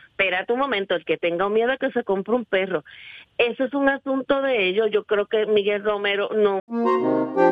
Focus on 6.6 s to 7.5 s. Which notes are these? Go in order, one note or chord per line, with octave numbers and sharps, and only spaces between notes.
A#3
F#4 C5 A#5
C3 D#3
F3 D4 G4 G5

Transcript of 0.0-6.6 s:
Espérate un momento, el que tenga miedo a que se compre un perro. Eso es un asunto de ellos. Yo creo que Miguel Romero no.